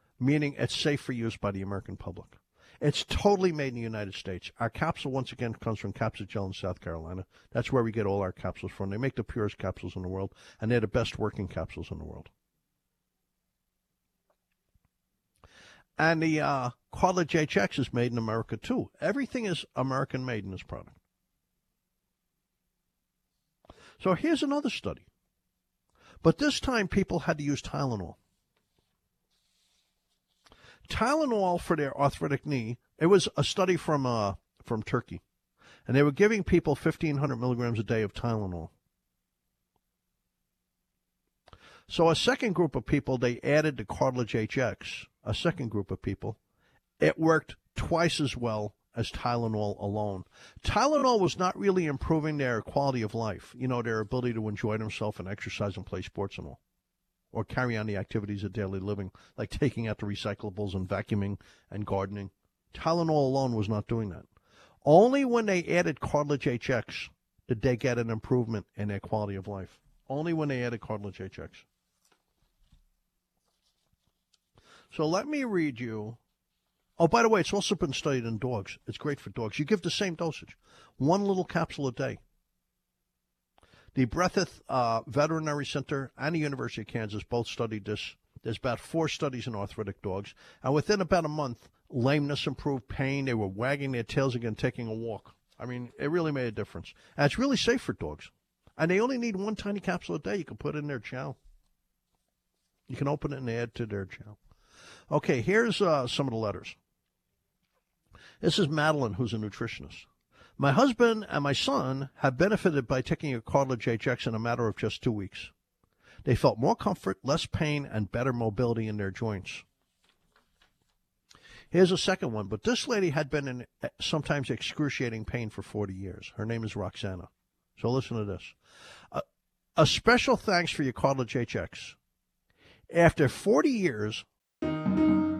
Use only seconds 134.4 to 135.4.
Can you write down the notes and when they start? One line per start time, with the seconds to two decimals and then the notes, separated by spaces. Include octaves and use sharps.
134.62 D#3 D#4
134.86 F#2
134.97 D#4
135.09 F#2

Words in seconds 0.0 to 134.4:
meaning it's safe for use by the American public. It's totally made in the United States. Our capsule, once again, comes from Capsugel in South Carolina. That's where we get all our capsules from. They make the purest capsules in the world, and they're the best working capsules in the world. And the uh, Cartilage HX is made in America, too. Everything is American made in this product. So here's another study. But this time, people had to use Tylenol. Tylenol for their arthritic knee. It was a study from uh, from Turkey, and they were giving people 1,500 milligrams a day of Tylenol. So a second group of people they added to cartilage HX. A second group of people, it worked twice as well as Tylenol alone. Tylenol was not really improving their quality of life, you know, their ability to enjoy themselves and exercise and play sports and all or carry on the activities of daily living, like taking out the recyclables and vacuuming and gardening. Tylenol alone was not doing that. Only when they added Cartilage HX did they get an improvement in their quality of life. Only when they added Cartilage HX. So let me read you. Oh, by the way, it's also been studied in dogs. It's great for dogs. You give the same dosage, one little capsule a day. The Breathitt uh, Veterinary Center and the University of Kansas both studied this. There's about four studies in arthritic dogs, and within about a month, lameness improved, pain. They were wagging their tails again, taking a walk. I mean, it really made a difference. And it's really safe for dogs. And they only need one tiny capsule a day. You can put in their chow. You can open it and add to their chow. Okay, here's uh, some of the letters. This is Madeline, who's a nutritionist. My husband and my son have benefited by taking a cartilage HX in a matter of just two weeks. They felt more comfort, less pain, and better mobility in their joints. Here's a second one, but this lady had been in sometimes excruciating pain for 40 years. Her name is Roxana. So listen to this. A, a special thanks for your cartilage HX. After 40 years